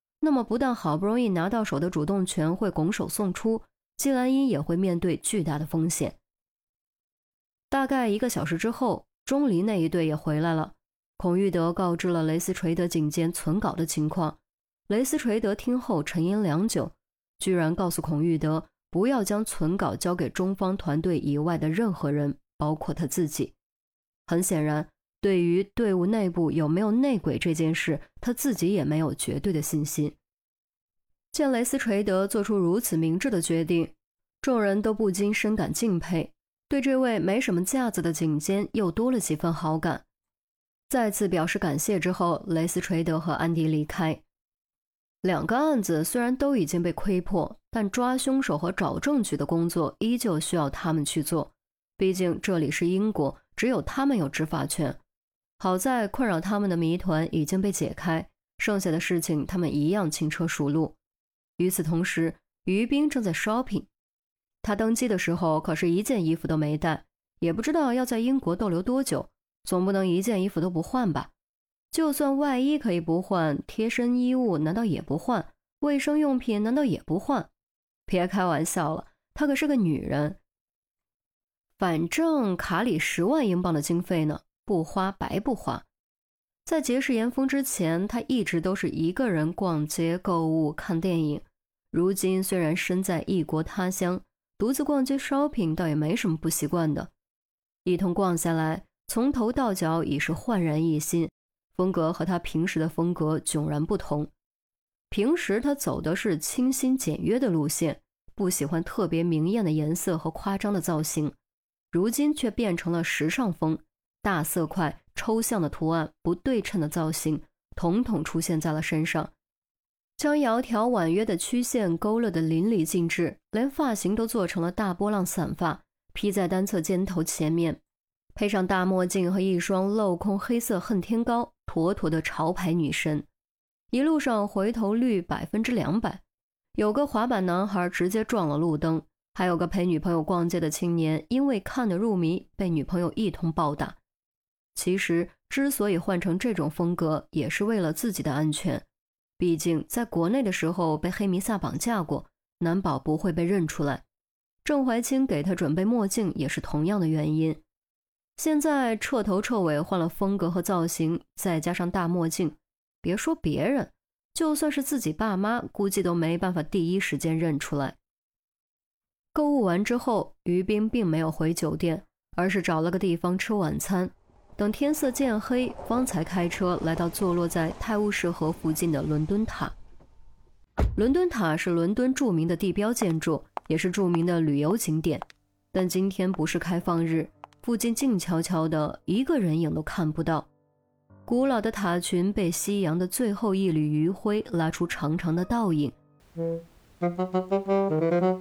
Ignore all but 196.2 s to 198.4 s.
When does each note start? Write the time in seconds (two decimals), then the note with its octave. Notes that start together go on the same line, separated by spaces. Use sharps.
196.37 E3
197.02 F3
197.19 F#3
197.34 F#3
197.52 G3
197.68 G3
197.90 D#3
198.01 E3
198.11 F3
198.21 F#3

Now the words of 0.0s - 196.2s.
那么不但好不容易拿到手的主动权会拱手送出，季兰英也会面对巨大的风险。大概一个小时之后，钟离那一队也回来了。孔玉德告知了雷斯垂德警监存稿的情况。雷斯垂德听后沉吟良久，居然告诉孔玉德不要将存稿交给中方团队以外的任何人，包括他自己。很显然，对于队伍内部有没有内鬼这件事，他自己也没有绝对的信心。见雷斯垂德做出如此明智的决定，众人都不禁深感敬佩。对这位没什么架子的警监又多了几分好感。再次表示感谢之后，雷斯垂德和安迪离开。两个案子虽然都已经被窥破，但抓凶手和找证据的工作依旧需要他们去做。毕竟这里是英国，只有他们有执法权。好在困扰他们的谜团已经被解开，剩下的事情他们一样轻车熟路。与此同时，于冰正在 shopping。他登机的时候可是一件衣服都没带，也不知道要在英国逗留多久，总不能一件衣服都不换吧？就算外衣可以不换，贴身衣物难道也不换？卫生用品难道也不换？别开玩笑了，她可是个女人。反正卡里十万英镑的经费呢，不花白不花。在结识严峰之前，他一直都是一个人逛街、购物、看电影。如今虽然身在异国他乡，独自逛街 shopping 倒也没什么不习惯的，一通逛下来，从头到脚已是焕然一新，风格和他平时的风格迥然不同。平时他走的是清新简约的路线，不喜欢特别明艳的颜色和夸张的造型，如今却变成了时尚风，大色块、抽象的图案、不对称的造型，统统出现在了身上。将窈窕婉约的曲线勾勒得淋漓尽致，连发型都做成了大波浪散发，披在单侧肩头前面，配上大墨镜和一双镂空黑色恨天高，妥妥的潮牌女神。一路上回头率百分之两百，有个滑板男孩直接撞了路灯，还有个陪女朋友逛街的青年，因为看得入迷，被女朋友一通暴打。其实之所以换成这种风格，也是为了自己的安全。毕竟在国内的时候被黑弥撒绑架过，难保不会被认出来。郑怀清给他准备墨镜也是同样的原因。现在彻头彻尾换了风格和造型，再加上大墨镜，别说别人，就算是自己爸妈，估计都没办法第一时间认出来。购物完之后，于冰并没有回酒店，而是找了个地方吃晚餐。等天色渐黑，方才开车来到坐落在泰晤士河附近的伦敦塔。伦敦塔是伦敦著名的地标建筑，也是著名的旅游景点。但今天不是开放日，附近静悄悄的，一个人影都看不到。古老的塔群被夕阳的最后一缕余晖拉出长长的倒影，